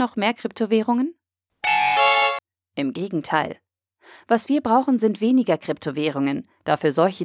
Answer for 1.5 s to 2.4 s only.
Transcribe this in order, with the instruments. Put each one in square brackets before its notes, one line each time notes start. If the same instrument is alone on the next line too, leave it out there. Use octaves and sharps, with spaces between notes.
[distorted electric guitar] F#5 A5 [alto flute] G#5
[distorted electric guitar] A4 [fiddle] C#5 F5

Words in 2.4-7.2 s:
Im Gegenteil. Was wir brauchen, sind weniger Kryptowährungen, dafür solche,